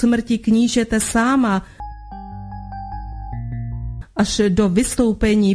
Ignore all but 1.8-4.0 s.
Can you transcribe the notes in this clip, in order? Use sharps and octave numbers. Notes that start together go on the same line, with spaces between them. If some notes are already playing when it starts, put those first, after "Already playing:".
Already playing: G#1 G#5
G#1
G3 G5
G2
G#1 G#5
G#1 G5
G#1 G#5
G#1
A#2
A#2
A#1